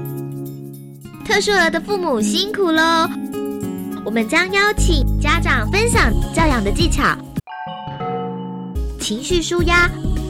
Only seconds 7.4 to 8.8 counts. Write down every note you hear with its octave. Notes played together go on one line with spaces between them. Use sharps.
F#5 A5 G6
E3 A5 F#7
G2 C#3
C3 F#3 A#4 F#5
A#4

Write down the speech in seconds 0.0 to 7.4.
特殊儿的父母辛苦喽！我们将邀请家长分享教养的技巧、